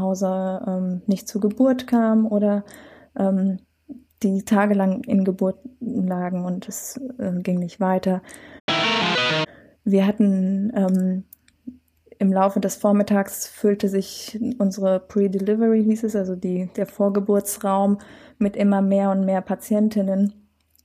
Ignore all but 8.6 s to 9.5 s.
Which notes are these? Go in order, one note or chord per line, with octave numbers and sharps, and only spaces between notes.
D#3 E4
A3 A#4
F3 G#3
B4 D#5
D#3